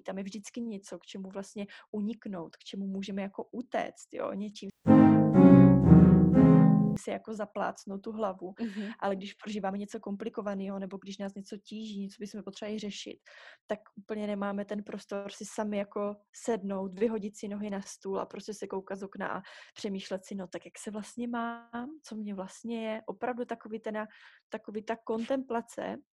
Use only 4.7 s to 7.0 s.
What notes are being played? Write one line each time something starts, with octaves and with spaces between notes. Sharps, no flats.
G#2 D#3 A3 C4
C2 C3 F#3 C#4
E2 C3 D#3 F#3
E2 C#3 G#3 C4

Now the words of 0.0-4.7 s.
Tam je vždycky něco, k čemu vlastně uniknout, k čemu můžeme jako utéct, jo, něčím